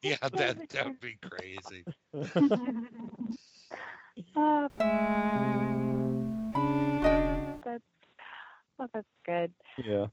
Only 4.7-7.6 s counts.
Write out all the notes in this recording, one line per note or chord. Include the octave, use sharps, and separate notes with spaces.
G#3 A3 E5
C3
C#3 D4 B5
E1 C#3 F#4 D#5 G5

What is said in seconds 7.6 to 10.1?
that's oh, that's good. yeah.